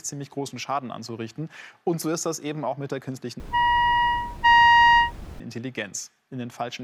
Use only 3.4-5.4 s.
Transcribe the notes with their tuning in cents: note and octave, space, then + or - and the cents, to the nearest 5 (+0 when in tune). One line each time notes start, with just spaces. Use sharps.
A#5 +45
A#5 +20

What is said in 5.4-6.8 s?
Intelligenz. In den falschen